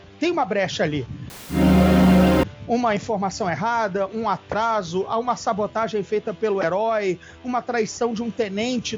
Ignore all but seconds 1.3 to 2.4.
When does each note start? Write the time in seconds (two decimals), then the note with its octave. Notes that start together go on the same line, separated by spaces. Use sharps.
1.47 D#2 C#3 F#3 C4 D#4 F5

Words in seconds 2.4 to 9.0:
Uma informação errada, um atraso, uma sabotagem feita pelo herói, uma traição de um tenente